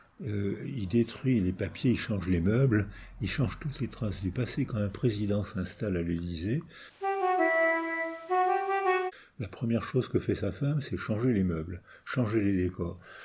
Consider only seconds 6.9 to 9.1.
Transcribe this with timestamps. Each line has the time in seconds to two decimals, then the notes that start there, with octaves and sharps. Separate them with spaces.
7.01 G4
7.20 F#4
7.38 E4
8.29 F#4
8.47 G4
8.66 G4
8.85 F#4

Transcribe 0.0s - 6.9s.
euh, il détruit les papiers, il change les meubles, il change toutes les traces du passé. Quand un président s'installe à l'Élysée,